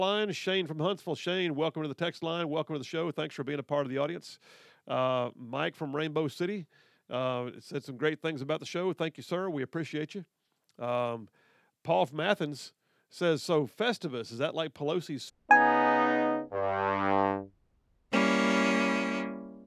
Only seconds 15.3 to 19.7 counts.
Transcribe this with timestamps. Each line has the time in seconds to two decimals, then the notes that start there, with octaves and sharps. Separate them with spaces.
15.51 C#3 B3 D#4 G#5
16.52 G2
18.13 G3 A#3 C#4 E4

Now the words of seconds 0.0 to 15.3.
line, Shane from Huntsville. Shane, welcome to the text line. Welcome to the show. Thanks for being a part of the audience. Uh, Mike from Rainbow City uh, said some great things about the show. Thank you, sir. We appreciate you. Um, Paul from Athens says, "So Festivus is that like Pelosi's